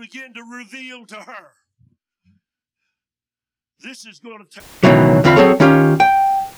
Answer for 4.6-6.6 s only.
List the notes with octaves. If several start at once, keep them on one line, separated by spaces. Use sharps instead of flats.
C#2 B2 D#3 E3 F#3
E2 D3 C4 F4 F5 B5
F#3 C4 G#4 A4 C#5
D#3 C#4 F4 G4
G5